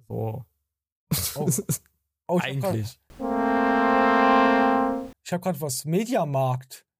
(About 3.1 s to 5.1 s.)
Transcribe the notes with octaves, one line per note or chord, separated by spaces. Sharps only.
A3 A#3 C4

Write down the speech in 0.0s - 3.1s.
So. Oh. oh, Eigentlich.